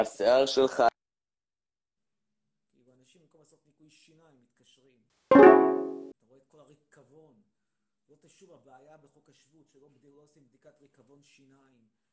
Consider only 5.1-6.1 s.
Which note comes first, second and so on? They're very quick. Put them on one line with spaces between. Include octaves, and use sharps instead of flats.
C5 C#4 G#4 F#4 E4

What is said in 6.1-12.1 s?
אתה רואה את כל הריקבון. זאת שוב הבעיה בחוק השבות, שלא בדי- לא עושים בדיקת ריקבון שיניים